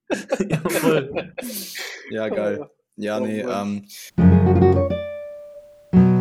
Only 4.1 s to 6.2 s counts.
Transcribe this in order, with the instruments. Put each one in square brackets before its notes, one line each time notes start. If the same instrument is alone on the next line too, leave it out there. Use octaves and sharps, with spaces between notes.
[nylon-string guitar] F#2 C#3 F3 G#3
G#4
F#4
F4
F#4
C#5
D5
B2 F#3